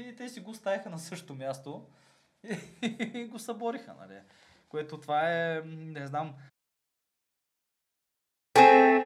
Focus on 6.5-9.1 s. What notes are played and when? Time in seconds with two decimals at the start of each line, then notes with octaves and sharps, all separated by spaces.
8.56 A3 C4 G#4 G5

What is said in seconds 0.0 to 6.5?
и те си го ставиха на същото място и, и го събориха, нали. Което това е, не знам,